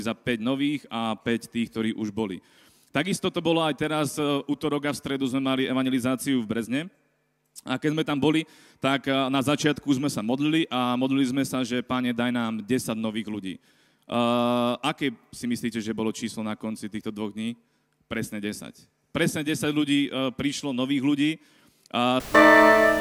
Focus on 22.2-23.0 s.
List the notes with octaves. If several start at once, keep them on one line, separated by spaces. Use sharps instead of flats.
A3 D#4 D5 D6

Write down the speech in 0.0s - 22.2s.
za 5 nových a 5 tých, ktorí už boli. Takisto to bolo aj teraz, e, útorok a v stredu sme mali evangelizáciu v Brezne. A keď sme tam boli, tak e, na začiatku sme sa modlili a modlili sme sa, že Páne, daj nám 10 nových ľudí. Uh, aké si myslíte, že bolo číslo na konci týchto dvoch dní? Presne 10. Presne 10 ľudí uh, prišlo, nových ľudí. A